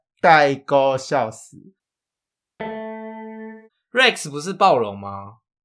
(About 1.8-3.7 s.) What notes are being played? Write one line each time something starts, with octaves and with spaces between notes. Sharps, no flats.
A3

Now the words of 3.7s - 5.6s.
Rex 不是暴龙吗？